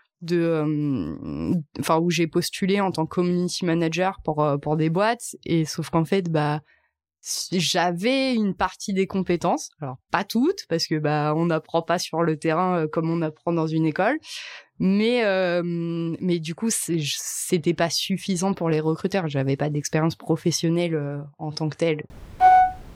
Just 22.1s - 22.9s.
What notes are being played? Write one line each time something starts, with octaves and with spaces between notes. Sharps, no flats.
F#5